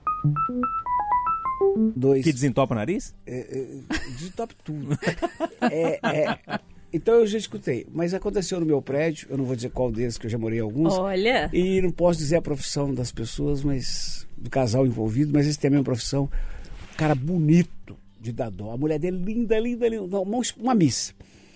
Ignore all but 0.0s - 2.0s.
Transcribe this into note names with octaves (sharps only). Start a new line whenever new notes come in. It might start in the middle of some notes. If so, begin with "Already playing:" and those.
D#6
D3
E6
B3
E6
B5
G#5
B5
E6
C6
G4
A3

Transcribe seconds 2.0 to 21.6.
dois. Que desentopa o nariz? Desentope tudo. É, é, então eu já escutei. Mas aconteceu no meu prédio, eu não vou dizer qual deles, que eu já morei alguns. Olha, E não posso dizer a profissão das pessoas, mas do casal envolvido, mas esse tem a mesma profissão. Um cara bonito de dar dó. A mulher dele linda, linda, linda. Uma, uma miss.